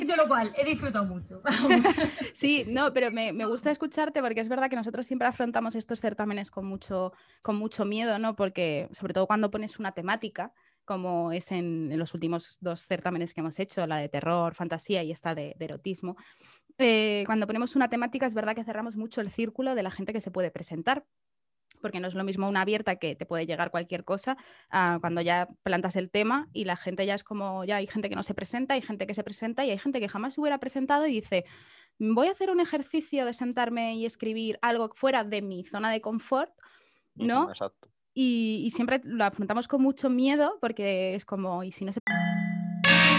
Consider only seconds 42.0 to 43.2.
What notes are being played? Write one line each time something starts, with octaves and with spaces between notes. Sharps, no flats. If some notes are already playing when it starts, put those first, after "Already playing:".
F3 G#3
F3 A3 D4 D#4 C#5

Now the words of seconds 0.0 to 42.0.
Dicho lo cual, he disfrutado mucho. sí, no, pero me, me, gusta escucharte porque es verdad que nosotros siempre afrontamos estos certámenes con mucho, con mucho miedo, ¿no? Porque sobre todo cuando pones una temática, como es en, los últimos dos certámenes que hemos hecho, la de terror, fantasía y esta de, erotismo, eh, cuando ponemos una temática es verdad que cerramos mucho el círculo de la gente que se puede presentar porque no es lo mismo una abierta que te puede llegar cualquier cosa cuando ya plantas el tema y la gente ya es como, ya hay gente que no se presenta, hay gente que se presenta y hay gente que jamás se hubiera presentado y dice, voy a hacer un ejercicio de sentarme y escribir algo fuera de mi zona de confort, ¿no? Exacto. Y, y, siempre lo afrontamos con mucho miedo porque es como, ¿y si no se